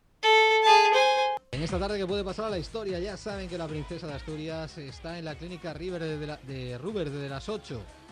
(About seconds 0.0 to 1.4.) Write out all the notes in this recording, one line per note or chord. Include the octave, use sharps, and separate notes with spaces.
A4
G#4 A5
C5 G#5